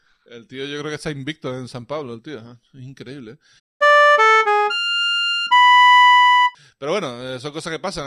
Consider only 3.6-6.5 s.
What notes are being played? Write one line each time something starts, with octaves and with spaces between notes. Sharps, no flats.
D5
A4
G#4
F6
B5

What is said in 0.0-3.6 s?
el tío yo creo que está invicto en San Pablo, el tío, ¿eh? es increíble.